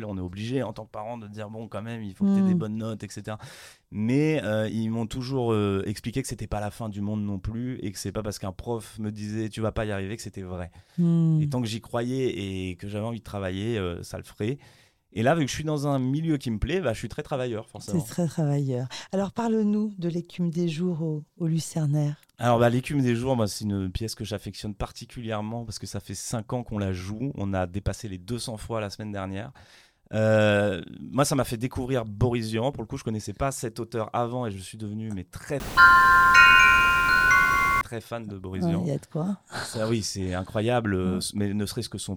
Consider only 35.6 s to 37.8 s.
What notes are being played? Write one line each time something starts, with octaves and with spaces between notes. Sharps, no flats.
C6 F6 G6 A6
F6 F#6 A#6 C#7 D#7 F7
D7
F#6
C#6 C7